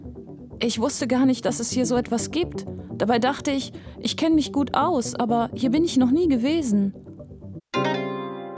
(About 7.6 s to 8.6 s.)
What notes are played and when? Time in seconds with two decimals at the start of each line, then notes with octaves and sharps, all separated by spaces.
7.74 C#3 G3 C4 F4
7.84 D#4
7.94 F4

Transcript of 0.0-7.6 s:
ich wusste gar nicht, dass es hier so etwas gibt. Dabei dachte ich, ich kenne mich gut aus, aber hier bin ich noch nie gewesen.